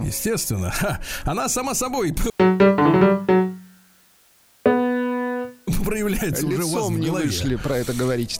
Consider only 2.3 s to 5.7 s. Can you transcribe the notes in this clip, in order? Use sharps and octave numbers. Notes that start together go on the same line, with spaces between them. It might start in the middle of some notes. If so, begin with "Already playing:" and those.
F#3
G3
D3
E3
F#3
G3
F#3
B3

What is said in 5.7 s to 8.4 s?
проявляется Лицом уже у вас в не вышли про это говорить.